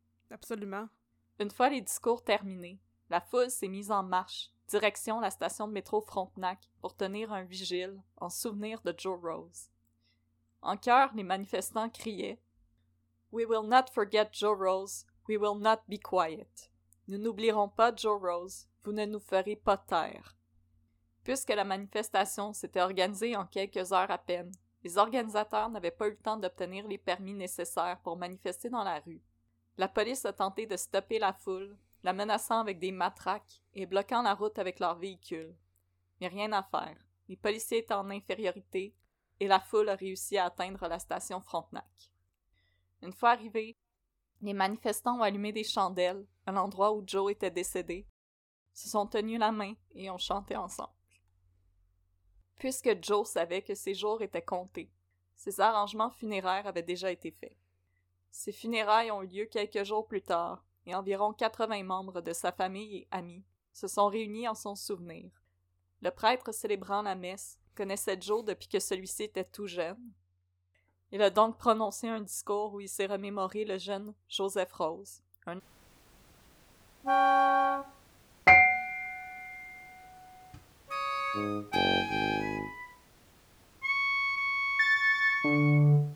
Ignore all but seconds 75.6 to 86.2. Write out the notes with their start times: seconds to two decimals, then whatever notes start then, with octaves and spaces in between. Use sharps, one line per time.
77.06 C#4 G5
78.47 F#5 C7 D7
80.90 C#5 D#6
81.35 G#2
81.73 F#1 G5 G#5
82.10 G#1 G5
82.42 B5
83.83 C#6
84.37 C#6
84.79 A6
85.44 D3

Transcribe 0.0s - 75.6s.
Absolument. Une fois les discours terminés, la foule s'est mise en marche, direction la station de métro Frontenac, pour tenir un vigile en souvenir de Joe Rose. En chœur, les manifestants criaient We will not forget Joe Rose, we will not be quiet. Nous n'oublierons pas Joe Rose, vous ne nous ferez pas taire. Puisque la manifestation s'était organisée en quelques heures à peine, les organisateurs n'avaient pas eu le temps d'obtenir les permis nécessaires pour manifester dans la rue. La police a tenté de stopper la foule, la menaçant avec des matraques et bloquant la route avec leurs véhicules. Mais rien à faire. Les policiers étaient en infériorité et la foule a réussi à atteindre la station Frontenac. Une fois arrivés, les manifestants ont allumé des chandelles à l'endroit où Joe était décédé, se sont tenus la main et ont chanté ensemble. Puisque Joe savait que ses jours étaient comptés, ses arrangements funéraires avaient déjà été faits. Ses funérailles ont eu lieu quelques jours plus tard, et environ 80 membres de sa famille et amis se sont réunis en son souvenir. Le prêtre célébrant la messe connaissait Joe depuis que celui-ci était tout jeune. Il a donc prononcé un discours où il s'est remémoré le jeune Joseph Rose, un